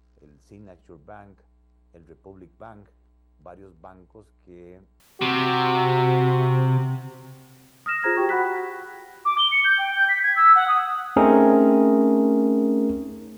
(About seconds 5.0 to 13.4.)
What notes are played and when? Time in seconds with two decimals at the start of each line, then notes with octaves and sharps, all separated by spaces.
5.21 C3 F#4
7.86 D#6 F6 A#6 E7
8.03 F4 G#4 C5 A#5 G#6 A#6
8.17 F#4 G4 G5 C#6
8.29 F#5 B5 F#6 B6
9.25 D6
9.38 G7
9.52 C#7
9.65 G6
9.79 G5
9.96 G6
10.09 B6
10.24 G#6
10.36 E6
10.55 F#5
10.68 D#6
11.16 A3 C4 C#4 D#4 G#4 A#4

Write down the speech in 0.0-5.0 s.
el Signature Bank, el Republic Bank, varios bancos que,